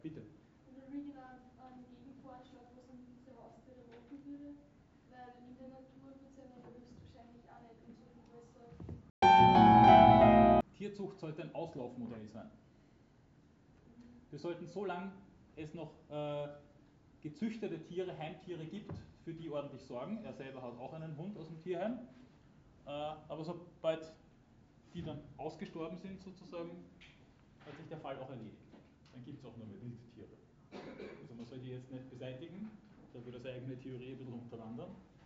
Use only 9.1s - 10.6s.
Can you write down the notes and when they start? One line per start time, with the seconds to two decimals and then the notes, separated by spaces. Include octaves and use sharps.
9.22 F#3 G5 A5
9.39 B1
9.55 A2 F#5 G#5
9.72 B1
9.84 G5
9.88 F#3 E5 F#5
10.04 B1
10.10 E5
10.21 A2 D#5 F5